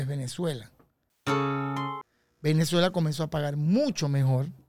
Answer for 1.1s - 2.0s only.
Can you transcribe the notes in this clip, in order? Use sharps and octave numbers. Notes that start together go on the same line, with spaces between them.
C#3 C#4 A4
C6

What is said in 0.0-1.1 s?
es Venezuela.